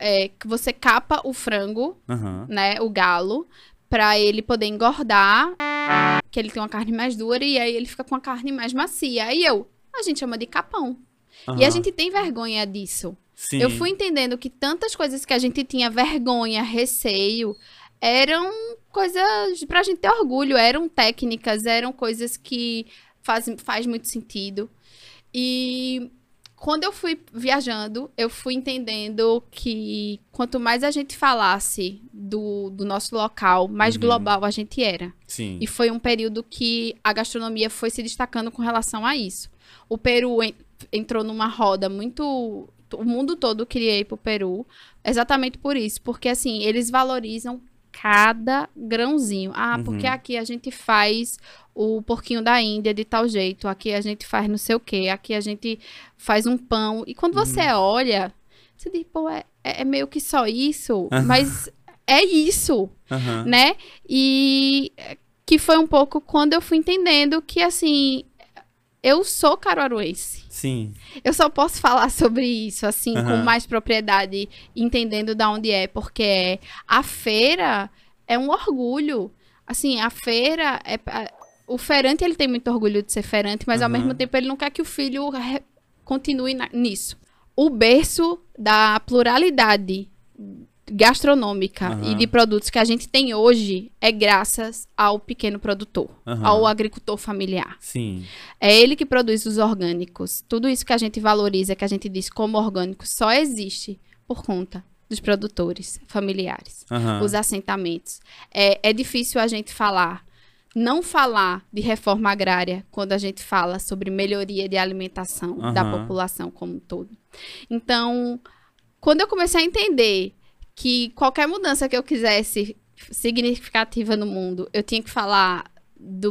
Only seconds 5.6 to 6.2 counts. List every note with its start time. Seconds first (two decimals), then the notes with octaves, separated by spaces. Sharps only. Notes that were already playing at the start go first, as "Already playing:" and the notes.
Already playing: D4
5.86 D3 F#3 A3